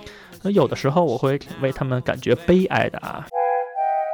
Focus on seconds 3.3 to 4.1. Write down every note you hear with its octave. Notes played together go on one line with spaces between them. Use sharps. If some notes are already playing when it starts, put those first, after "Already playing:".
B4 F5 G5 G#5
D#5 E5 F#5 G5